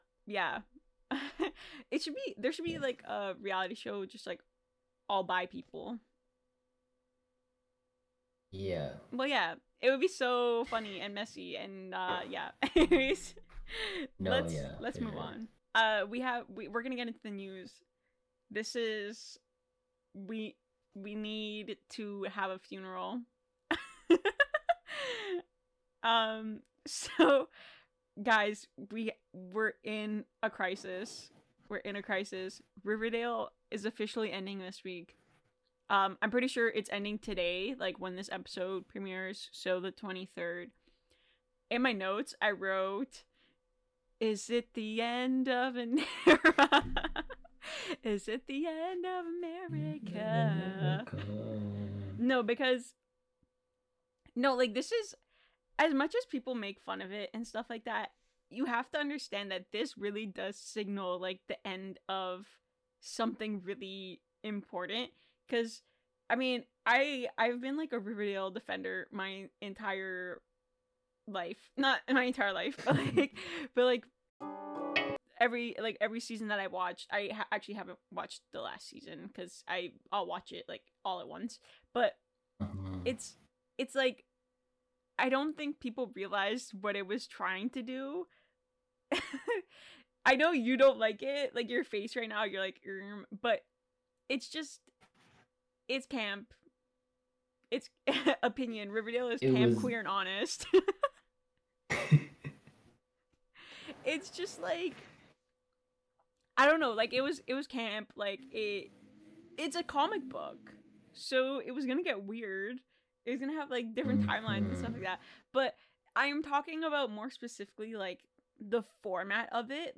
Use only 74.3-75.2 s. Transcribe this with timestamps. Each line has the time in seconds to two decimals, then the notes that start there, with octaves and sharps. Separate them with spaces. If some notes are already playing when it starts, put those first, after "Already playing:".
74.40 G3 D4 G#4
74.75 E3 B4 C#5
74.96 C#3 G#4 D#5 E5 F#5